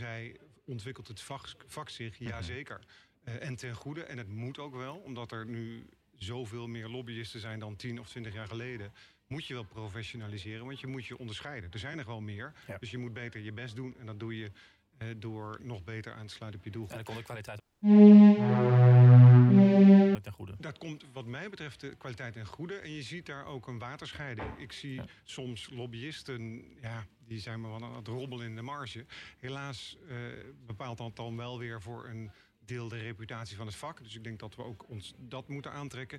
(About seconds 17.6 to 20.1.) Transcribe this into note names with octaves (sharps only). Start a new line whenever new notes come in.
G#3
B2
G3